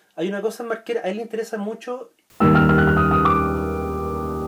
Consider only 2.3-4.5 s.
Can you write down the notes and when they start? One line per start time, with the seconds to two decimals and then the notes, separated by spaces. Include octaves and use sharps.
2.40 D#2 D#3 G3 A#3 E6
2.55 F6
2.69 F6
2.78 F#6
2.87 F6
2.97 D#6
3.11 D#6
3.25 D6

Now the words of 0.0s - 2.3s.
hay una cosa en Marquer, a él le interesan mucho